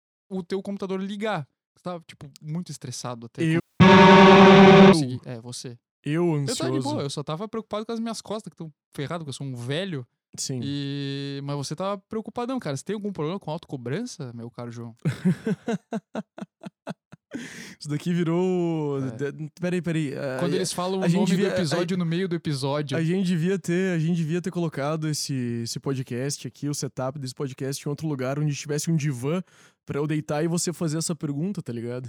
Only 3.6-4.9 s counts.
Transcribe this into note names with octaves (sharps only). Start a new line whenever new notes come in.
F#3 G3